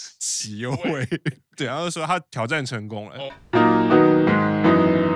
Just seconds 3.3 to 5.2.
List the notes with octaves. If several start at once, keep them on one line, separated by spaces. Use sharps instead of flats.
A#2 F#3 A#3 D#4
D#3 F#3 B3 D#4 F#4
G#2 D#3 G#3
F#2 E3 B3 D#4